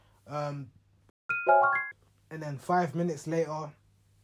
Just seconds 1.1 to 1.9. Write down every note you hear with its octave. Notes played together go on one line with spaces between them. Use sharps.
F6 D#7
F#4 C5 C#5 E5 G#5 F6
G5 C6 C#6 F6
G#6 C7